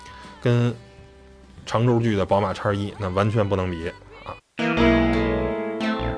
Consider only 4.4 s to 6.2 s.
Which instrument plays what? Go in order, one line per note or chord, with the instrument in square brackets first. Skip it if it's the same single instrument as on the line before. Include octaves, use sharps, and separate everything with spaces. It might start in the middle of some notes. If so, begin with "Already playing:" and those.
[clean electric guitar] E3 [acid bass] A#3 [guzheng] D#5
[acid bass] B1 [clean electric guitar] G#3 [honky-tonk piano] A#3 E4
[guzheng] A2
[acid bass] A3 [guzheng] C4 E5 A5
[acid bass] A#1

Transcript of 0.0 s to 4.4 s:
跟长轴距的宝马叉一那完全不能比啊。